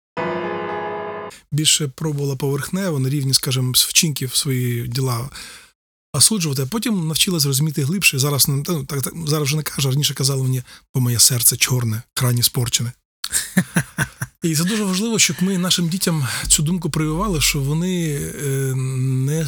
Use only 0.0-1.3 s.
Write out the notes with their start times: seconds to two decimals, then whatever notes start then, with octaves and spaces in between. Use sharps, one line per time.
0.17 G#1 F#2 F3 B4
0.43 G#4
0.69 G#4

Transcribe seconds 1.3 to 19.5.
більше пробувала поверхнево на рівні, скажімо, з вчинків свої діла осуджувати, а потім навчилась розуміти глибше. Зараз ну, так, так, зараз вже не каже, раніше казала мені, бо моє серце чорне, крайні спорчене. І це дуже важливо, щоб ми нашим дітям цю думку прививали, що вони е, не